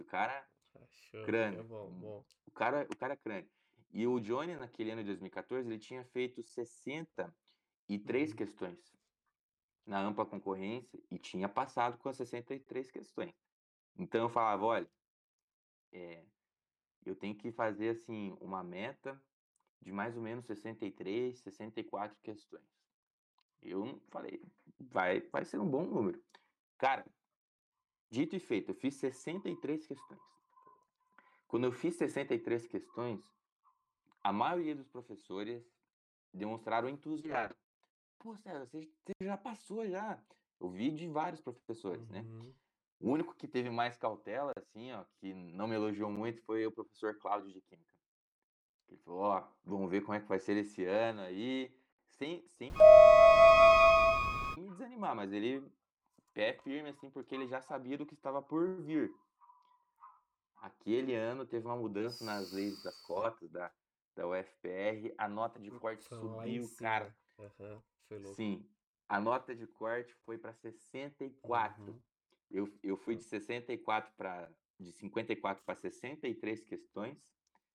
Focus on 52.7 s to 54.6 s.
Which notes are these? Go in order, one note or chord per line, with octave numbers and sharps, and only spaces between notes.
D#5 E5 C#6 D#6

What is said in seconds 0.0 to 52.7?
O cara Achou, crânio. É bom, bom. O cara, o cara é crânio. E o Johnny naquele ano de 2014, ele tinha feito 63 uhum. questões na ampla concorrência e tinha passado com as 63 questões. Então eu falava, olha, é, eu tenho que fazer assim uma meta de mais ou menos 63, 64 questões. Eu falei, vai, vai ser um bom número. Cara, dito e feito, eu fiz 63 questões. Quando eu fiz 63 questões, a maioria dos professores demonstraram entusiasmo. Pô, César, você, já passou já. Eu vi de vários professores, né? uhum. né? O único que teve mais cautela, assim, ó, que não me elogiou muito, foi o professor Cláudio de Química. Ele falou, ó, vamos ver como é que vai ser esse ano aí, sem, sem